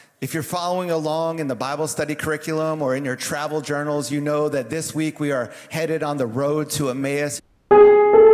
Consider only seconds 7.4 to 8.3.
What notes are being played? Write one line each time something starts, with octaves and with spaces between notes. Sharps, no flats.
G#4
A4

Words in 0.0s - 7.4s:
if you're following along in the Bible study curriculum or in your travel journals, you know that this week we are headed on the road to Emmaus.